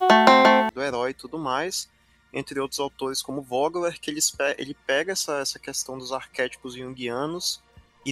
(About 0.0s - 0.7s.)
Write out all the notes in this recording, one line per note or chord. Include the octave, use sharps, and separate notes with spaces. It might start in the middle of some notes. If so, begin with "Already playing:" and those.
Already playing: F#4
A3
C4
A3